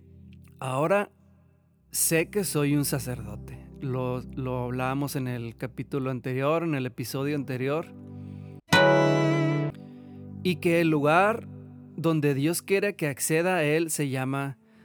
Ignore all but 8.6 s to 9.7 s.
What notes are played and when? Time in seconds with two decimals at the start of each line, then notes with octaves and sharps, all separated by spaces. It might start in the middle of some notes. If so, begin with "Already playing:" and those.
8.73 D3 F#3 G#3 E4 B4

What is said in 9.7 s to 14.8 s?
y que el lugar donde Dios quiere que acceda a Él se llama